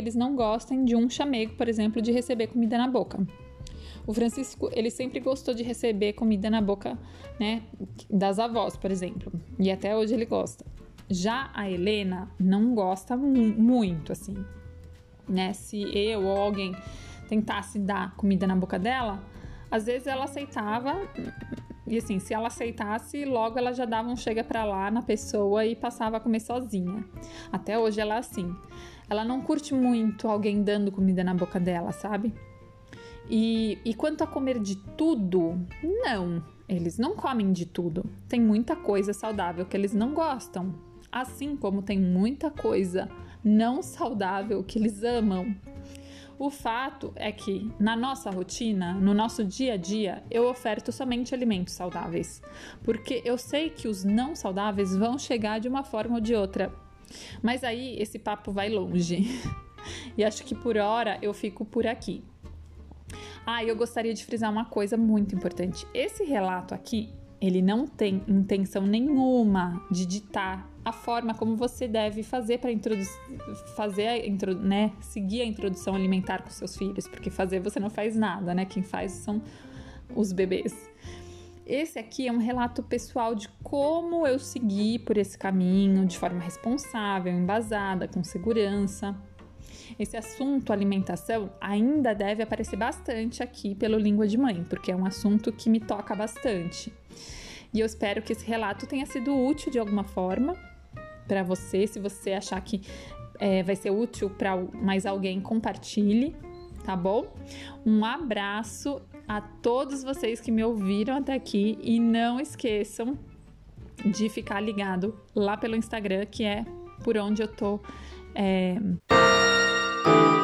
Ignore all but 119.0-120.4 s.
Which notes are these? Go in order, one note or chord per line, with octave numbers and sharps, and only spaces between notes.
C2 A#3 C5 D6 F6 A#6
D3 E3 A3 G4 D#6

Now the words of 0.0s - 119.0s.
eles não gostem de um chamego, por exemplo, de receber comida na boca. O Francisco, ele sempre gostou de receber comida na boca, né, das avós, por exemplo, e até hoje ele gosta. Já a Helena não gosta muito, assim, né? Se eu ou alguém tentasse dar comida na boca dela, às vezes ela aceitava, e assim, se ela aceitasse, logo ela já dava um chega pra lá na pessoa e passava a comer sozinha. Até hoje ela é assim. Ela não curte muito alguém dando comida na boca dela, sabe? E, e quanto a comer de tudo, não, eles não comem de tudo. Tem muita coisa saudável que eles não gostam, assim como tem muita coisa não saudável que eles amam. O fato é que na nossa rotina, no nosso dia a dia, eu oferto somente alimentos saudáveis, porque eu sei que os não saudáveis vão chegar de uma forma ou de outra. Mas aí esse papo vai longe. e acho que por hora eu fico por aqui. Ah, eu gostaria de frisar uma coisa muito importante. Esse relato aqui, ele não tem intenção nenhuma de ditar a forma como você deve fazer para fazer a intro né, seguir a introdução alimentar com seus filhos, porque fazer você não faz nada, né? Quem faz são os bebês. Esse aqui é um relato pessoal de como eu segui por esse caminho de forma responsável, embasada, com segurança. Esse assunto alimentação ainda deve aparecer bastante aqui pelo Língua de Mãe, porque é um assunto que me toca bastante. E eu espero que esse relato tenha sido útil de alguma forma para você. Se você achar que é, vai ser útil para mais alguém, compartilhe, tá bom? Um abraço a todos vocês que me ouviram até aqui e não esqueçam de ficar ligado lá pelo Instagram, que é por onde eu tô é,